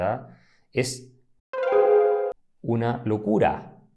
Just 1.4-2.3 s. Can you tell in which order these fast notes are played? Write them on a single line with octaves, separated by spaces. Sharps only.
C5 B4 F5 G5 G#4